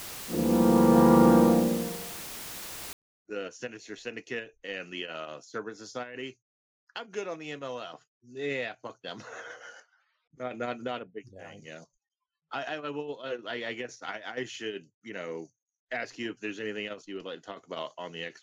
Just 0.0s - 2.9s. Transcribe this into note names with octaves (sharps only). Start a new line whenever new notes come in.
D2 D3 E3 F3 G3 A#3